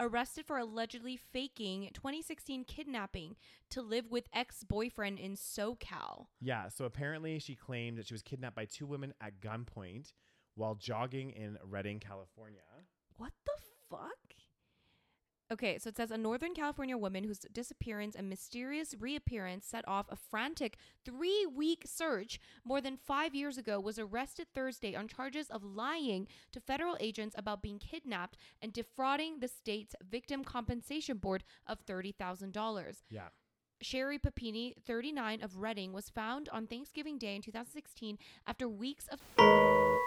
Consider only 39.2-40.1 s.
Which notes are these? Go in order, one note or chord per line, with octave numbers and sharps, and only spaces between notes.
D#2 G#3 A#4 B4 B5 C#6 B6